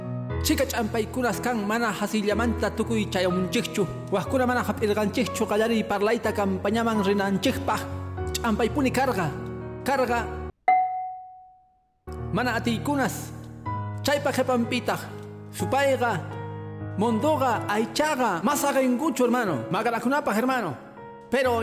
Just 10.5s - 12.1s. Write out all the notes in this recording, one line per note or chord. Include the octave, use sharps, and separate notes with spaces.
F#5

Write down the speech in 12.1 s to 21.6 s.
mana atiykunas. Chaypa qhipanpitaq supayqa mondoqa aychaqa masaqinkuchu hermano. Magarakunapaq hermano. Pero